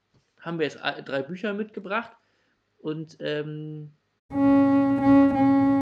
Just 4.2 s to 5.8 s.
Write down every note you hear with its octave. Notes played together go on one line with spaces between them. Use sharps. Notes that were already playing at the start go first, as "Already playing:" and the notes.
C#4
C#4
C#4